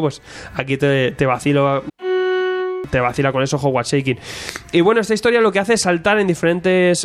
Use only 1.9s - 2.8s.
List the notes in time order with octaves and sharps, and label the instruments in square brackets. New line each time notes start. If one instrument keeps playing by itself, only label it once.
[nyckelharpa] F#4